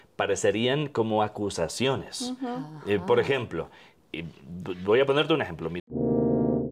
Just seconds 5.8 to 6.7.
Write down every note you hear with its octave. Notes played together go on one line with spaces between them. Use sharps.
D2 C3 D#3 A#3